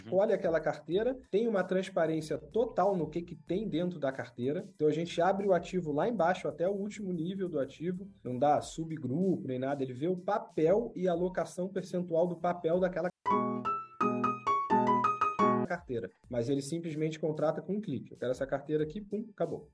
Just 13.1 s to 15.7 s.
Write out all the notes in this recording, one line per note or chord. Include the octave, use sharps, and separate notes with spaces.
B5
B2 G#3 C#6
E6
B2 G#3 D#6
D#6
C#6
B2 G#3 A5
B5
D#6
D#6
B2 G#3 C#6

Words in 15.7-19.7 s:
carteira. Mas ele simplesmente contrata com um clique. Eu quero essa carteira aqui, pum, acabou.